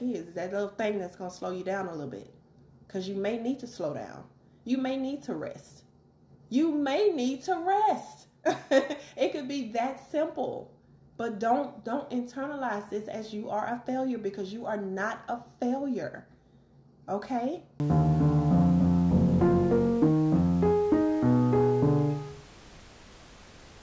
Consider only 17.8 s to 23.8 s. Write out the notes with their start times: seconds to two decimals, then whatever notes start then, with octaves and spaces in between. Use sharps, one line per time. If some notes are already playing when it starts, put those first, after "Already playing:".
Already playing: D3
17.90 D#2
18.20 D3
18.51 F2
18.81 F2
19.11 F#1
19.41 F4
19.71 A#3
20.02 D#3
20.32 F2
20.62 G#4
20.92 D#4
21.22 B2
21.53 G#4
21.82 D3